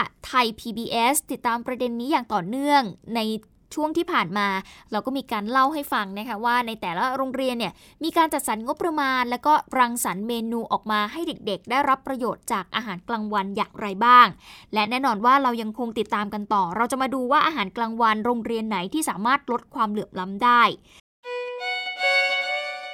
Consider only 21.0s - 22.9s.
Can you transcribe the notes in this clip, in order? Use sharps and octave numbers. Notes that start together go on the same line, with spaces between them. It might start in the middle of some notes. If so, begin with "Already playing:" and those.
B4
F#5
C#5 F#5
D5 F#5